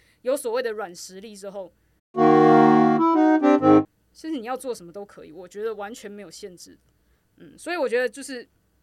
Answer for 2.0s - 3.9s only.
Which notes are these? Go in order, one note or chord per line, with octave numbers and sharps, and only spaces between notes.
D#3 A#3 F#4
E4
D#4 F#4
C4 D4 G4
G#2 D#3 C4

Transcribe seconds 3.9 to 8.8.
其实你要做什么都可以，我觉得完全没有限制。嗯，所以我觉得就是